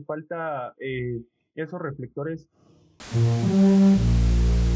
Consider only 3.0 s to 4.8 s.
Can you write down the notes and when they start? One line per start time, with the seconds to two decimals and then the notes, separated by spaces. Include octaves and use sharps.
3.14 A#2
3.50 G3
4.01 A#1